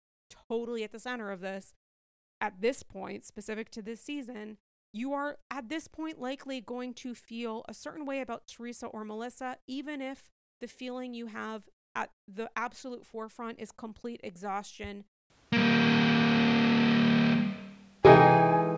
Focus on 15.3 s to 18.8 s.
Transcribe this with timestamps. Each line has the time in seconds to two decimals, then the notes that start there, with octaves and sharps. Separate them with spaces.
15.53 G3 A#3
18.05 C3 E3 G#3 D#4 A4 E5 G5 G#5